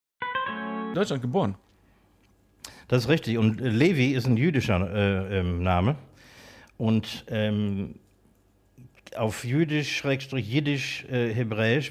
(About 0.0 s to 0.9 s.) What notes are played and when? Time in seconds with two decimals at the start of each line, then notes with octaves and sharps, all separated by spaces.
0.22 B4
0.35 C5
0.46 F#3 A3 C#4 C#5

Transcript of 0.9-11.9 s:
Deutschland geboren. Das ist richtig. Und äh, Levi ist ein jüdischer äh, ähm, Name. Und ähm, auf Jüdisch, Schrägstrich Jiddisch, äh, Hebräisch